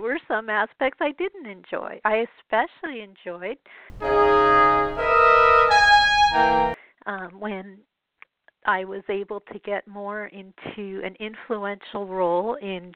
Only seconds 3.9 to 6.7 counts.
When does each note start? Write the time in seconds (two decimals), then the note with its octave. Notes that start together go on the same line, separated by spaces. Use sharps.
4.02 C#3 D#4 G#4
4.97 A#4 B4 D#5 E5
5.69 G#5
6.32 E3 A#3 G5 A#5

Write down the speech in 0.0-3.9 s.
were some aspects I didn't enjoy. I especially enjoyed